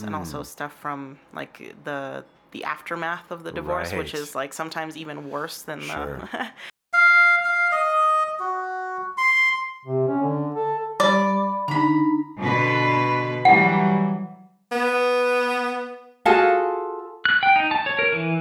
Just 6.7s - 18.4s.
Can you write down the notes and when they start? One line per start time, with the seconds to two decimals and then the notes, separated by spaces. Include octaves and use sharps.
6.93 F5
7.45 F5
7.72 D#5
8.40 F#4
9.17 C6
9.85 C3
10.08 C#4
10.22 D3
10.55 A4
11.00 G3 D5 B5
11.68 D3 D4 D#4 A#5 B5
12.39 B2 D3 B4
13.45 E3 F#3 G3 F#5
14.72 B3
16.25 F4 F#4 G#4 A4
17.25 F#6
17.43 G5
17.56 D#4
17.71 A5
17.86 C#5
17.99 A#4
18.13 E3